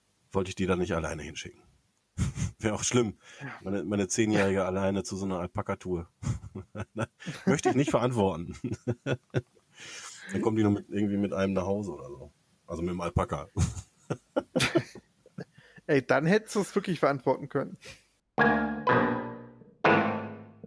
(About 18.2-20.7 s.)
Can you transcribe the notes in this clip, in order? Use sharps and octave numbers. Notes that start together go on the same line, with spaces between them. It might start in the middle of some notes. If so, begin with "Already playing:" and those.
D2 A#3 G#5
A#1 B2 B4
G#1 A2 E3 G#3 C4 F4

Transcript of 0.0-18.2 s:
wollte ich die dann nicht alleine hinschicken. Wäre auch schlimm. Meine, meine Zehnjährige alleine zu so einer Alpaka-Tour. Möchte ich nicht verantworten. dann kommt die nur mit, irgendwie mit einem nach Hause oder so. Also mit dem Alpaka. Ey, dann hättest du es wirklich verantworten können.